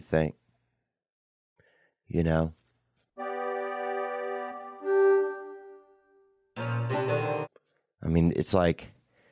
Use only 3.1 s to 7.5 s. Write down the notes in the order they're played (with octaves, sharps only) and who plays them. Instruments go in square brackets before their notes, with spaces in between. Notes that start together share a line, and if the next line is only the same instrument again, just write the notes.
[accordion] B3 G4 D5
[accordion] D4 [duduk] G4
[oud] A#2 F3 C#4
C3 G3 D4
D3 D#3 C4